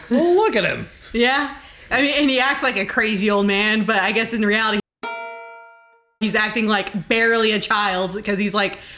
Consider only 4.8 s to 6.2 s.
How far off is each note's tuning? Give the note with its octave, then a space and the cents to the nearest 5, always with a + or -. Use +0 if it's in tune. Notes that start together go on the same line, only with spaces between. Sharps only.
A#4 -5 E5 +40